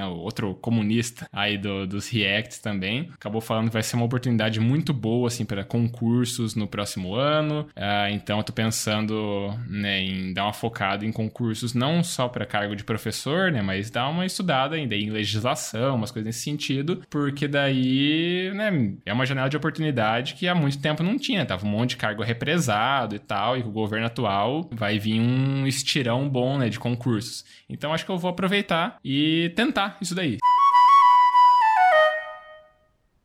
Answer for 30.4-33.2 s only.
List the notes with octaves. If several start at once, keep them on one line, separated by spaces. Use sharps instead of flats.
B5
C#6
B5
C#6
B5
B5
A5
F#5
D#5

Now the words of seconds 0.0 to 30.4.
O outro comunista aí do, dos Reacts também. Acabou falando que vai ser uma oportunidade muito boa, assim, para concursos no próximo ano. Uh, então, eu tô pensando, né, em dar uma focada em concursos não só para cargo de professor, né, mas dar uma estudada ainda em legislação, umas coisas nesse sentido, porque daí, né, é uma janela de oportunidade que há muito tempo não tinha. Tava um monte de cargo represado e tal, e o governo atual vai vir um estirão bom, né, de concursos. Então, acho que eu vou aproveitar e tentar isso daí.